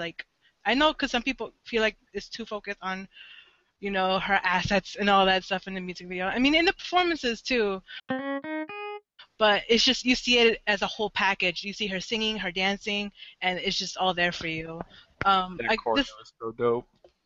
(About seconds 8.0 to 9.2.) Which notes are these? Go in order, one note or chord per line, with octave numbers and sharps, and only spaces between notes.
C4
C#4
D#4
G#4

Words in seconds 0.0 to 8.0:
Like I know because some people feel like it's too focused on, you know, her assets and all that stuff in the music video. I mean, in the performances too.